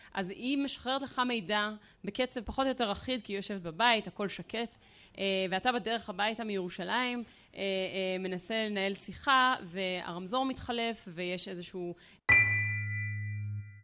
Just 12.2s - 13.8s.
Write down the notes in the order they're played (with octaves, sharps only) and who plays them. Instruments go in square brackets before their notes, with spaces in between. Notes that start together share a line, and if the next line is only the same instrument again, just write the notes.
[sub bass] G#2 [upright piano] B6 D7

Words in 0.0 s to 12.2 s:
אז היא משחררת לך מידע בקצב פחות או יותר אחיד, כי היא יושבת בבית, הכל שקט, אה, ואתה בדרך הביתה מירושלים, אה, אה, מנסה לנהל שיחה, והרמזור מתחלף, ויש איזשהו